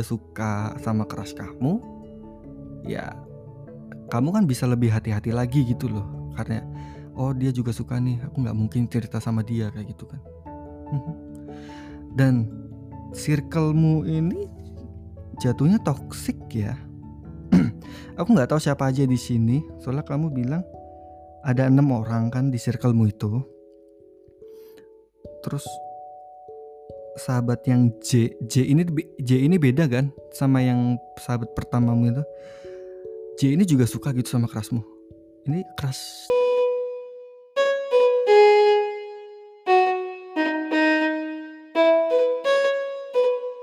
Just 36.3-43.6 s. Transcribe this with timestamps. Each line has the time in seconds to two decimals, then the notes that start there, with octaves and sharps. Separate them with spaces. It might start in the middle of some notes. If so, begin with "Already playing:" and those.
Already playing: B4
37.57 C#5
37.92 B4
38.27 G#4
39.67 F#4
40.36 D#4
40.71 D#4
41.75 E4
42.10 B4
42.45 C#5
43.14 B4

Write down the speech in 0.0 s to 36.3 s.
suka sama keras kamu ya kamu kan bisa lebih hati-hati lagi gitu loh. Karena oh dia juga suka nih aku nggak mungkin cerita sama dia kayak gitu kan. Mhm. dan circlemu ini jatuhnya toxic ya aku nggak tahu siapa aja di sini. Soalnya kamu bilang ada enam orang kan di circlemu itu. Terus sahabat yang J J ini J ini beda kan sama yang sahabat pertamamu itu? J ini juga suka gitu sama kerasmu. Ini keras